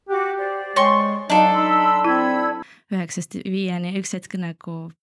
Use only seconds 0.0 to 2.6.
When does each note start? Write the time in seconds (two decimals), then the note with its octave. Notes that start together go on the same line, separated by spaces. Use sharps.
0.09 F#4 G4 D6 F#6
0.38 C5 D5
0.76 G#3 C#5 G5 G#5 C6 C#6
1.30 F#3 D4 D#4 F#4 A4 C5 D#5 F5
1.53 D#4 B5 C6 E6
2.05 C4 E4 B5 E6 G#6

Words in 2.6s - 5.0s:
üheksast viieni üks hetk nagu